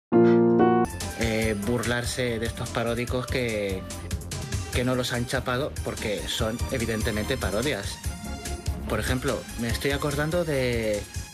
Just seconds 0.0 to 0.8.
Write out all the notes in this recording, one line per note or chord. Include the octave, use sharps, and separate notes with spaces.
A#2 F3 A#3 F4
F#4